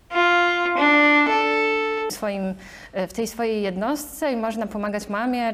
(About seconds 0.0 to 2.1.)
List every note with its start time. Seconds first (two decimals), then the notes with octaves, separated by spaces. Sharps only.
0.12 F4
0.77 D4
1.29 A4